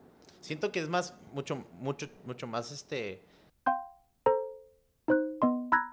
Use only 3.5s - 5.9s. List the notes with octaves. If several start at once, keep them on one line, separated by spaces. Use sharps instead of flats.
F5 G5 C6 G6
A4 C5 A#5
D#4 C5 F#6
B3 D#5 C6
A#5 B5 E6 F#6 G#6 A#6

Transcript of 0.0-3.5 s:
Siento que es más, mucho, mucho, mucho más este